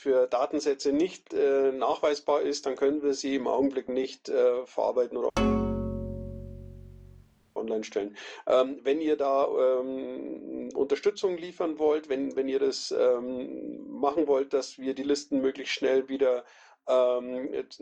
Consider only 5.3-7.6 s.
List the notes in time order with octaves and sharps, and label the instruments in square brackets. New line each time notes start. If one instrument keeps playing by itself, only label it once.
[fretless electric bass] F#1 [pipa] F#3 [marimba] A3 C4 G#4